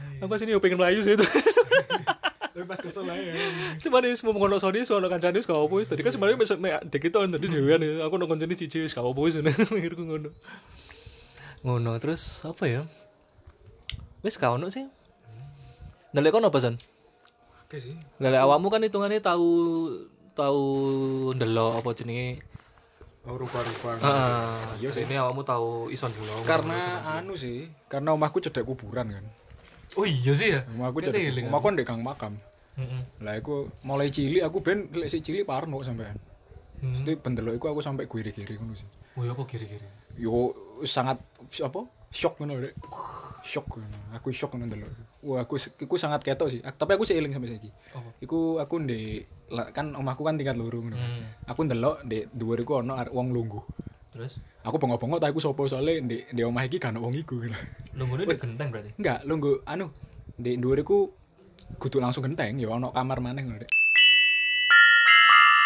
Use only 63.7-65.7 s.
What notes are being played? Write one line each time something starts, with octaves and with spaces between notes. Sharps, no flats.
E7
B6 E7 F#7
F6 A6 A#6
E6 G#6 B6 C7 F7 F#7
D6 D#6 F6 C7